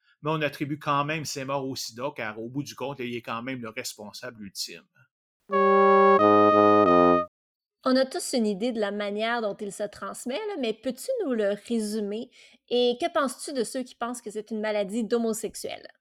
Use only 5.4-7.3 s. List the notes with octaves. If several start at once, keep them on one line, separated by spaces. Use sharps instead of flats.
G3 C#5
G#2 D#5
G#2
F2 D#5